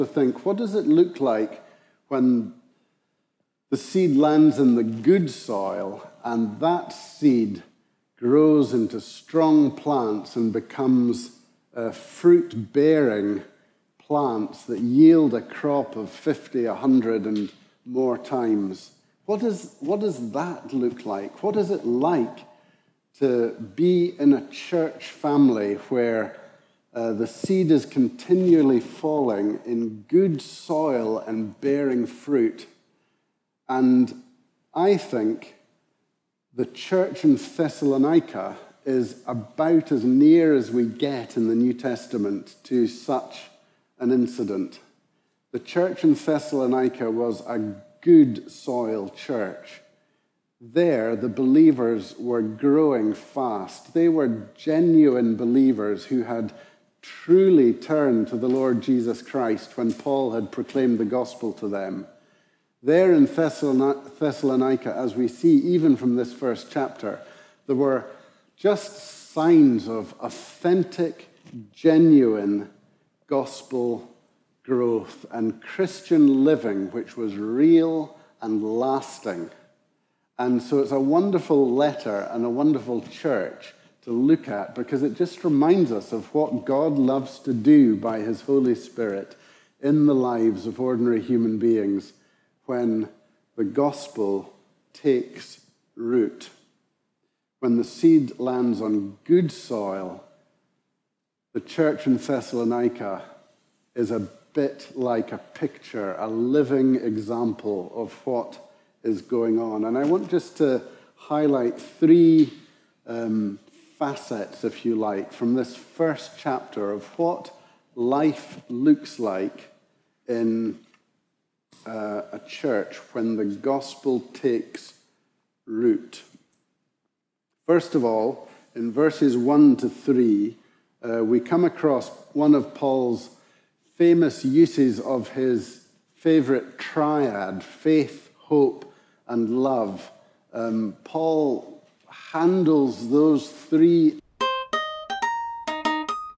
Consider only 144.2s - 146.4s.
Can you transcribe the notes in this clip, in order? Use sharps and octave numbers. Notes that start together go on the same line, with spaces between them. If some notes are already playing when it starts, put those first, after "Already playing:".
C5
D#5
G5
A#5
D#4
D#4
D#6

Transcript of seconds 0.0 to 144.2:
to think what does it look like when the seed lands in the good soil, and that seed grows into strong plants and becomes uh, fruit bearing plants that yield a crop of 50, 100, and more times. What, is, what does that look like? What is it like to be in a church family where uh, the seed is continually falling in good soil and bearing fruit? And I think the church in Thessalonica is about as near as we get in the New Testament to such an incident. The church in Thessalonica was a good soil church. There, the believers were growing fast. They were genuine believers who had truly turned to the Lord Jesus Christ when Paul had proclaimed the gospel to them. There in Thessalonica, as we see even from this first chapter, there were just signs of authentic, genuine gospel growth and Christian living, which was real and lasting. And so it's a wonderful letter and a wonderful church to look at because it just reminds us of what God loves to do by His Holy Spirit in the lives of ordinary human beings when the gospel takes root. When the seed lands on good soil, the church in Thessalonica is a bit like a picture, a living example of what is going on. And I want just to highlight three um, facets, if you like, from this first chapter of what life looks like in uh, a church when the gospel takes root. First of all, in verses 1 to 3, uh, we come across one of Paul's famous uses of his favorite triad faith, hope, and love. Um, Paul handles those three